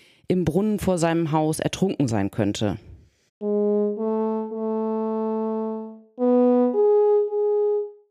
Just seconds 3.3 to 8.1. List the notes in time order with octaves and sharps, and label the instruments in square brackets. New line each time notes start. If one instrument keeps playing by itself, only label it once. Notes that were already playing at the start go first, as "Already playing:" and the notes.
[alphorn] G#3
A3
A3
B3
G#4
G#4